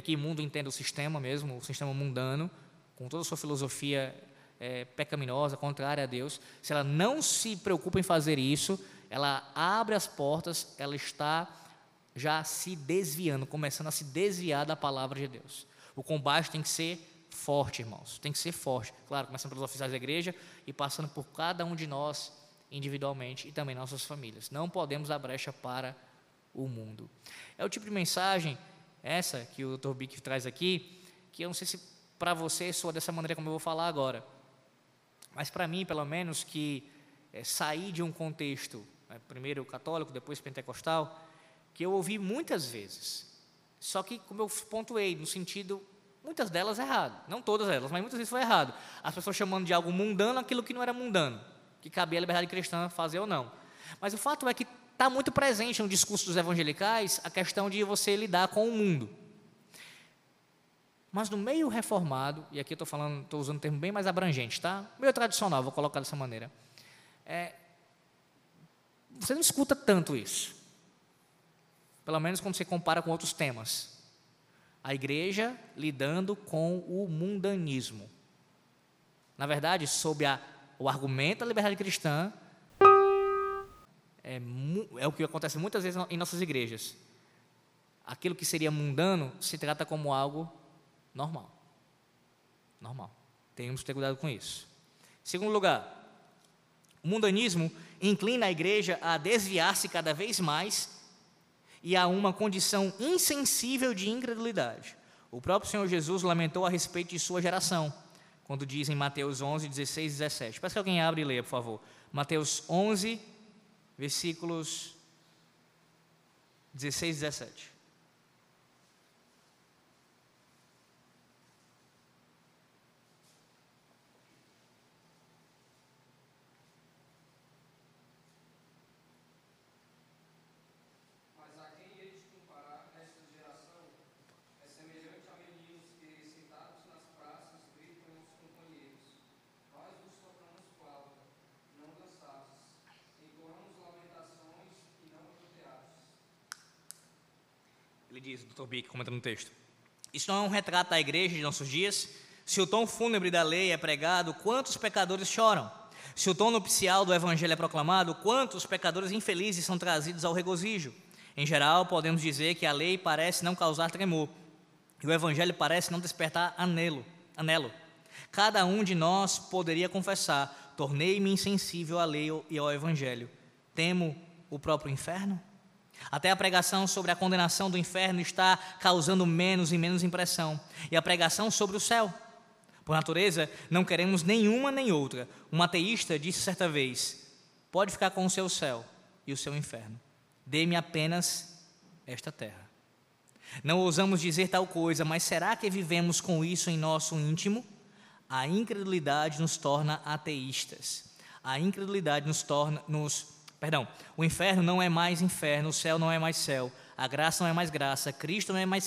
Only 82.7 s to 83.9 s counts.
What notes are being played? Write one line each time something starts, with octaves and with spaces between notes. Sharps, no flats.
G4 D#6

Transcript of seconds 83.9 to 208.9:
é, é o que acontece muitas vezes em nossas igrejas. Aquilo que seria mundano se trata como algo normal. Normal. Temos que ter cuidado com isso. Segundo lugar, o mundanismo inclina a igreja a desviar-se cada vez mais e a uma condição insensível de incredulidade. O próprio Senhor Jesus lamentou a respeito de sua geração, quando diz em Mateus 11, 16 e 17. Peço que alguém abra e leia, por favor. Mateus 11, versículos 16 e 17. Dr. Bick, comentando no texto: Isso não é um retrato da igreja de nossos dias? Se o tom fúnebre da lei é pregado, quantos pecadores choram? Se o tom nupcial do evangelho é proclamado, quantos pecadores infelizes são trazidos ao regozijo? Em geral, podemos dizer que a lei parece não causar tremor, e o evangelho parece não despertar anelo, anelo. Cada um de nós poderia confessar: tornei-me insensível à lei e ao evangelho. Temo o próprio inferno? Até a pregação sobre a condenação do inferno está causando menos e menos impressão. E a pregação sobre o céu. Por natureza, não queremos nenhuma nem outra. Um ateísta disse certa vez: pode ficar com o seu céu e o seu inferno. Dê-me apenas esta terra. Não ousamos dizer tal coisa, mas será que vivemos com isso em nosso íntimo? A incredulidade nos torna ateístas. A incredulidade nos torna, nos Perdão, o inferno não é mais inferno, o céu não é mais céu, a graça não é mais graça, Cristo não é mais